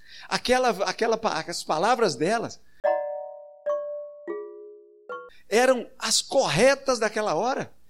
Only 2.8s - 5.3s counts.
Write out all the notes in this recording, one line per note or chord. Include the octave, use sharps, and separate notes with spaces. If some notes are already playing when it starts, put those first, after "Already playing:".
D5 D#5 F#5 A#5 C6
D5 C#6
F4 G#4
B4 C#6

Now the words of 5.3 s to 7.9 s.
eram as corretas daquela hora.